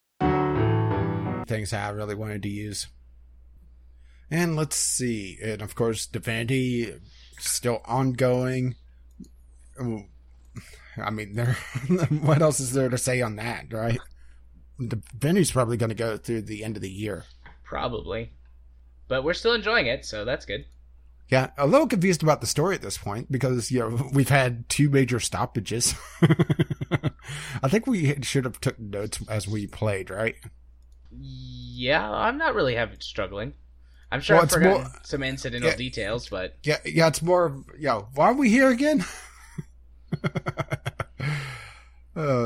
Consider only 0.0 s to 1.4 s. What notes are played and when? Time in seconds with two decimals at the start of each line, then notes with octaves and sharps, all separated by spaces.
0.21 D2 D3 F#3 F#4
0.55 A2 E3 A3
0.91 G2 E3 G3
1.25 B2 F#3